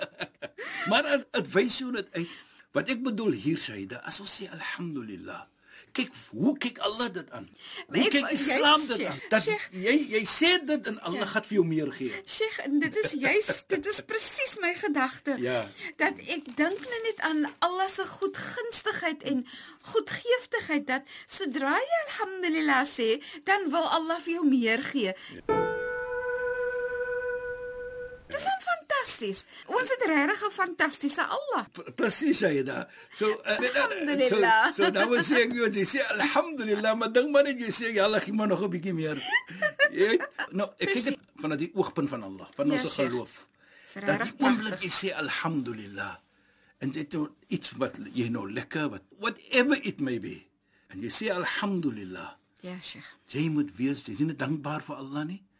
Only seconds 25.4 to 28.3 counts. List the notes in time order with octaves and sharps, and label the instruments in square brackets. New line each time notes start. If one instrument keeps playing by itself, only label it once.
[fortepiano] A4 [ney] B4